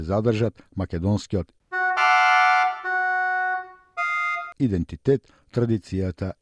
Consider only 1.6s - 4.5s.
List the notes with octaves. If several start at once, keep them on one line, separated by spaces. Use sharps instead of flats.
F#4
E5 F#5 A5 C6 D6 F6
F#4
F5 D#6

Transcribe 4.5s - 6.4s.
идентитет, традицијата